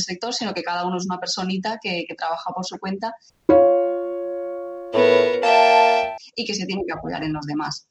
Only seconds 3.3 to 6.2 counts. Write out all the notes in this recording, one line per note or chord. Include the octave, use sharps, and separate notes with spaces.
F4 C#5 F5
A2 B3 A#4
A#3 E5 G5 A5